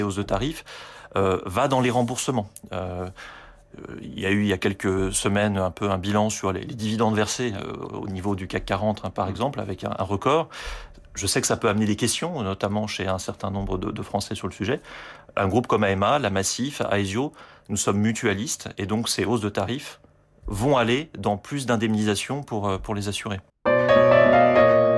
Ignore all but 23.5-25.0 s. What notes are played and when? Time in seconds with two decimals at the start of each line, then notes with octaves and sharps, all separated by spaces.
23.65 B2 C5 D5
23.89 C#5 D#5
23.96 B2
24.11 D5 E5
24.25 B2
24.33 D#5 F5
24.55 A#2 C#5 D#5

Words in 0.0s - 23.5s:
hausses de tarifs, euh, va dans les remboursements. Euh, il y a eu il y a quelques semaines un peu un bilan sur les, les dividendes versés euh, au niveau du CAC 40 hein, par exemple avec un, un, record. Je sais que ça peut amener des questions, notamment chez un certain nombre de, de Français sur le sujet. Un groupe comme AMA, la Massif, Aesio, nous sommes mutualistes et donc ces hausses de tarifs vont aller dans plus d'indemnisation pour, pour les assurés.